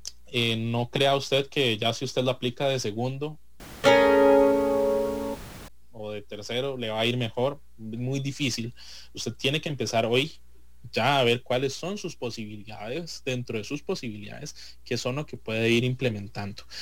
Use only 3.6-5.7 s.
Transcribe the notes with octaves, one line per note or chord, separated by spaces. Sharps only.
A3 C#4 G#4 A#4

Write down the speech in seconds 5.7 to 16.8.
o de tercero le va a ir mejor, muy difícil. Usted tiene que empezar hoy ya a ver cuáles son sus posibilidades dentro de sus posibilidades, que son lo que puede ir implementando